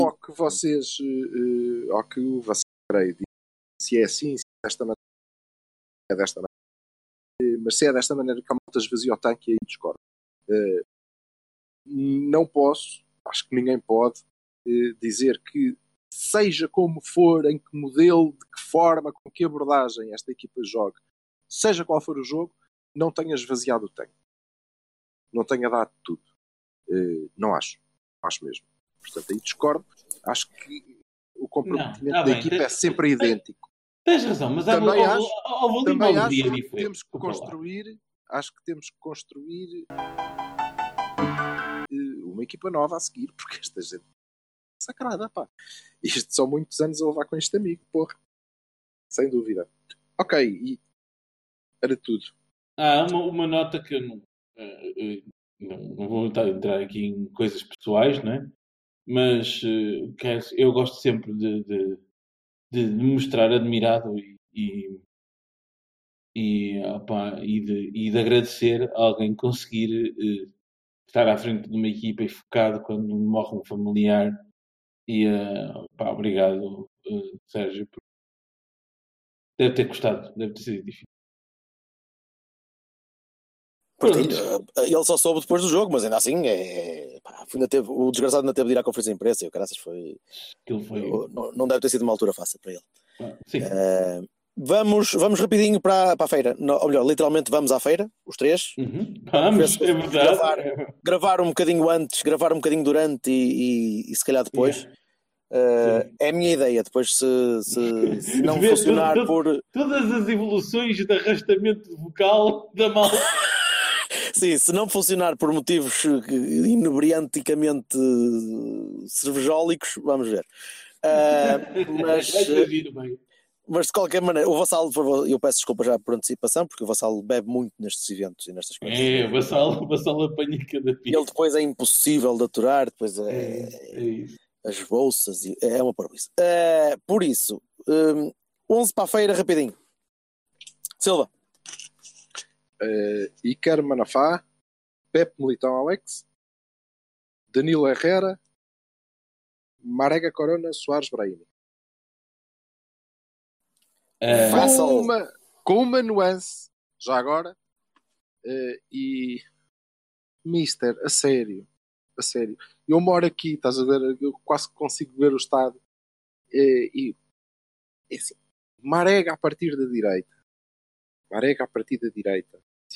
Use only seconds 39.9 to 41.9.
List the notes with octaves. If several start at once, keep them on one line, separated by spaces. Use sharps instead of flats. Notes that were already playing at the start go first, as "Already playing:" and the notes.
Already playing: C#2 C#3 E3
G5 B5
G5 B5
G5 B5
F#5 A5
F#5 A5
G5 B5
D2 D3 B5 D6
D6 F#6
E6 G6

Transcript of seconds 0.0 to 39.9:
ao que vocês, eh, ao que o Vascarei disse, se é assim, se é desta maneira, é desta maneira, mas se é desta maneira que a malta esvazia o tanque, aí discordo. Eh, não posso, acho que ninguém pode, dizer que seja como for, em que modelo, de que forma, com que abordagem esta equipa joga, seja qual for o jogo, não tenha esvaziado o tanque. Não tenha dado tudo. Eh, não acho. Acho mesmo. Portanto, aí discordo. Acho que o comprometimento Não, tá da bem. equipa é sempre idêntico. Tens razão, mas há Também houve- acho- ali Também acho dia que diferente. temos que construir, acho que temos que construir